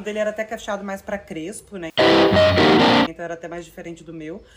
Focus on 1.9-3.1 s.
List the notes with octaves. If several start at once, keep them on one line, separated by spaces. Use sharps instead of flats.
E4 G4 B4 C5 D#5
F#2 D#5
A#3 D#4 F#4 G4 A#4
A#3 C4 D4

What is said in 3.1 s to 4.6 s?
Então era até mais diferente do meu.